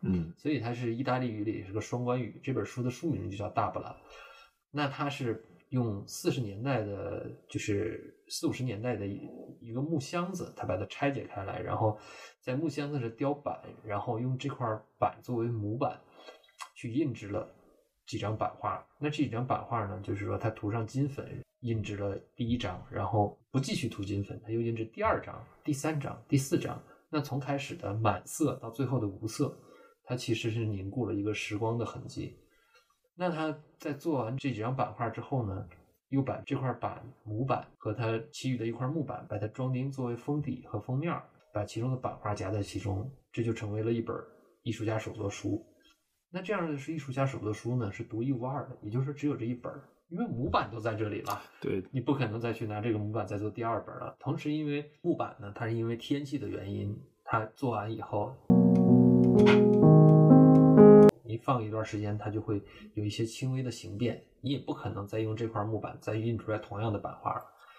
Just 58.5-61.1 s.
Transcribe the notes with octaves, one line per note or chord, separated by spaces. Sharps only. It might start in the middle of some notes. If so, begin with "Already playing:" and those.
Already playing: B2 F#3 A#3
B2
G#3
D#3
C4
G#3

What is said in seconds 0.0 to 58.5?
嗯，所以它是意大利语里是个双关语。这本书的书名就叫《大不了》。那它是。用四十年代的，就是四五十年代的一个木箱子，他把它拆解开来，然后在木箱子上雕版，然后用这块板作为模板去印制了几张版画。那这几张版画呢，就是说他涂上金粉，印制了第一张，然后不继续涂金粉，他又印制第二张、第三张、第四张。那从开始的满色到最后的无色，它其实是凝固了一个时光的痕迹。那他在做完这几张版画之后呢，又把这块板模板和他其余的一块木板，把它装订作为封底和封面，把其中的版画夹在其中，这就成为了一本艺术家手作书。那这样的是艺术家手作书呢，是独一无二的，也就是说只有这一本，因为模板都在这里了，对，你不可能再去拿这个模板再做第二本了。同时，因为木板呢，它是因为天气的原因，它做完以后，